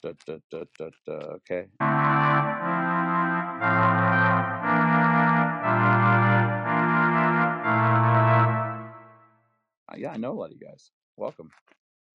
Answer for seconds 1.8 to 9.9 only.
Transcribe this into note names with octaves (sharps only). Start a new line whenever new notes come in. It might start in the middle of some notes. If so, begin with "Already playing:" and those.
Already playing: D3 A3 C4 E4
D5
F3 C4 E4
A2 F3 C4 F5
G5
E3 A#3 D4
A#2 G3 D4 F4 E5
D5
E3 A#3 D4 F4
E5
A#2 A3 E4 F5
E5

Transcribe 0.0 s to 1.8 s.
okay.